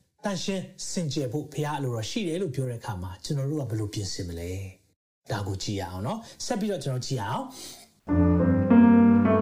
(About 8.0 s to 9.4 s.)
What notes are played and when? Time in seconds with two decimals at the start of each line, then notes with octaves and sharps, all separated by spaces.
8.08 F2 D4
8.39 G2 C4
8.70 A#3
9.25 A3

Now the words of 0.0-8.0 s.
တန်ရှင်းစင်ကြယ်ဖို့ဘုရားအလိုတော်ရှိတယ်လို့ပြောတဲ့အခါမှာကျွန်တော်တို့ကဘယ်လိုပြင်ဆင်မလဲဒါကိုကြည့်ရအောင်เนาะဆက်ပြီးတော့ကျွန်တော်ကြည့်ရအောင်